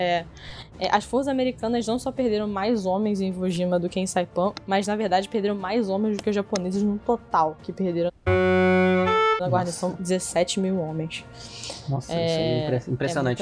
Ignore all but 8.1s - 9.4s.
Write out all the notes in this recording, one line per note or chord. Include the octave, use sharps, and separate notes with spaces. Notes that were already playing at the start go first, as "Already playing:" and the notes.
F#2 F#3
A4